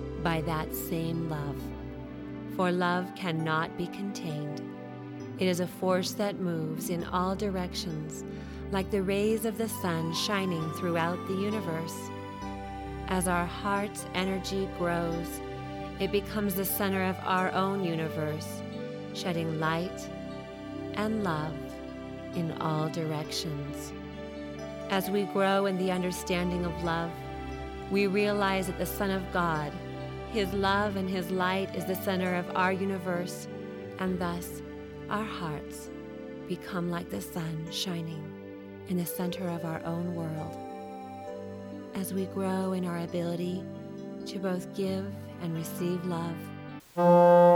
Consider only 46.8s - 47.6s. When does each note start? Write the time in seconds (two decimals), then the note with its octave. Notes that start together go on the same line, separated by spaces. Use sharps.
46.97 F3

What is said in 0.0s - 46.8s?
by that same love. For love cannot be contained, It is a force that moves in all directions, like the rays of the sun shining throughout the universe. As our heart's energy grows, it becomes the center of our own universe, shedding light and love in all directions. As we grow in the understanding of love, we realize that the Son of God, His love and His light is the center of our universe, and thus our hearts become like the sun shining in the center of our own world. As we grow in our ability to both give and receive love,